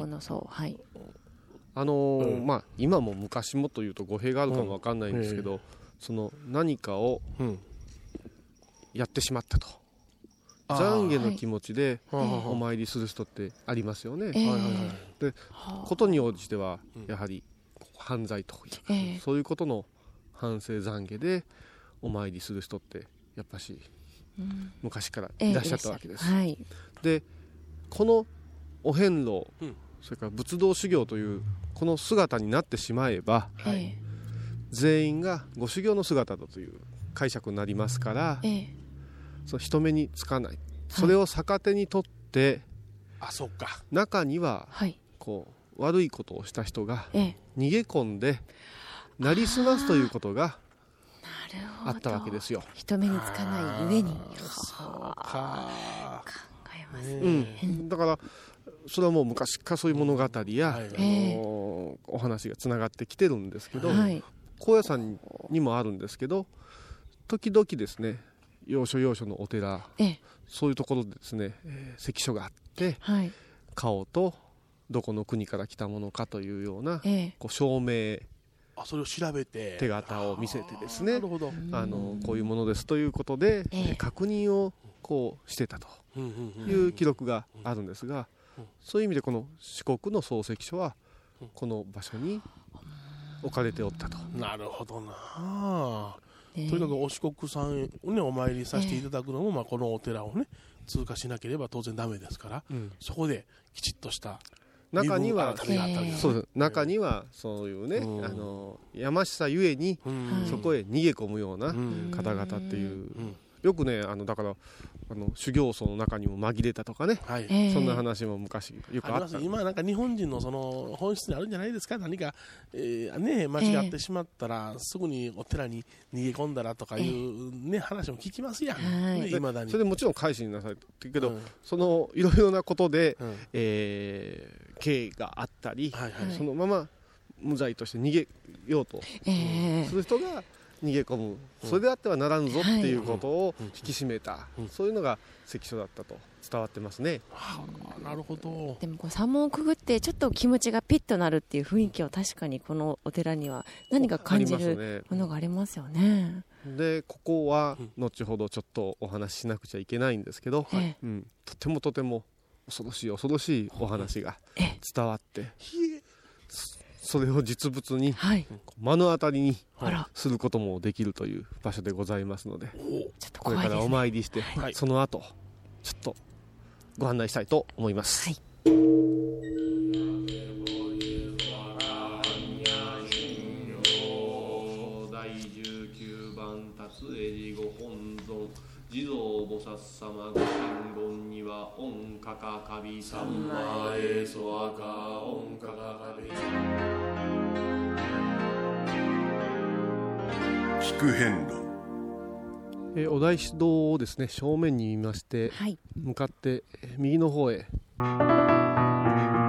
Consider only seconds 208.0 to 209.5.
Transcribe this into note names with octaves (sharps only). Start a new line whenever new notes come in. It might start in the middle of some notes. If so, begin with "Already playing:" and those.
Already playing: B2
B2 D4
E4
D4
B2 E4
B2
A#2
A#2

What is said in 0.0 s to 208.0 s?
このそう、はい。あのーうんまあ今も昔もというと語弊があるかもわかんないんですけど、その何かをうん、やってしまったと。懺悔の気持ちではい。はいはいお参りする人ってありますよね、でことに応じてはやはり犯罪というそういうことの反省懺悔でお参りする人ってやっぱし昔からええいらっしゃったわけです、はい。でこのお遍路、うん。それから仏道修行というこの姿になってしまえばえ全員がご修行の姿だという解釈になりますからええその人目につかない。それを逆手にとってあそっか。中にははい。こう悪いことをした人がええ。逃げ込んでなりすますということがなるほどあったわけですよ。人目につかない上に。そうか。考えますね。うん、だからそれはもう昔からそういう物語や、はい。あのーお話がつながってきてるんですけど、はい。高野山にもあるんですけど時々ですね要所要所のお寺ええ。そういうところでですね、えー関所があってはい。顔とどこの国から来たものかというようなええ。こう証明あそれを調べて手形を見せてですねなるほど。あのこういうものですということで、ええ。確認をこうしてたという記録があるんですが、そういう意味でこの四国の漱石所はこの場所に置かれておったと。なるほどなええとにかくお四国さんをねお参りさせていただくのも、まあ、このお寺をね通過しなければ当然ダメですから、うん。そこできちっとした中には身分改めがあったわけですそう中にはそういうね、うん。あの山下ゆえにうん。そこへ逃げ込むようなうん。方々っていう、うんよくねあのだからあの修行僧の中にも紛れたとかね、はい。ええ。そんな話も昔よくあった。今なんか日本人のその本質にあるんじゃないですか？何か、えーね、間違ってしまったら、すぐにお寺に逃げ込んだらとかいう、ね話も聞きますやん、はい。ね、で未だに。それでもちろん改心なさいってけど、うん。そのいろいろなことで、うん。えー刑があったり、はいはい。そのまま無罪として逃げようとええ。する人が逃げ込む、それであってはならんぞっていうことをうん引き締めた、うん。そういうのが関所だったと。伝わってますね。はあなるほど。でもこう山門をくぐってちょっと気持ちがピッとなるっていう雰囲気は確かにこのお寺には何か感じるねものがありますよね。でここはうん。後ほどちょっとお話ししなくちゃいけないんですけど、ええ。うん、とてもとても恐ろしい恐ろしいお話がええ。伝わってそれを実物にはい。目の当たりにすることもできるという場所でございますのでちょっとこれからお。参りして、はいその後ちょっとご案内したいと思います。はい 第19番達恵寺ご本尊 地蔵菩薩様ご神言には御かかかびさんまえそあか御かかかび聞く遍路。えーお大師堂をですね正面に見ましてはい。向かってえー右の方へ